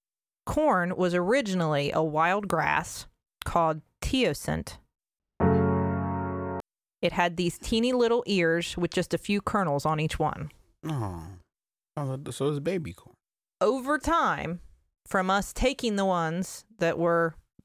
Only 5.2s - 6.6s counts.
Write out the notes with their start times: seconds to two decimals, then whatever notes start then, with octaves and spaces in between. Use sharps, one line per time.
5.40 F#2 C#3 F#3 A3 C#4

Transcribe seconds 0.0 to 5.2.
corn was originally a wild grass called teosinte